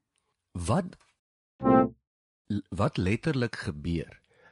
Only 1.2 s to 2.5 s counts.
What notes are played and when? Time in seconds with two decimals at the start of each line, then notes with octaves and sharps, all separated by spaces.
1.62 C2 A#2 A3 C4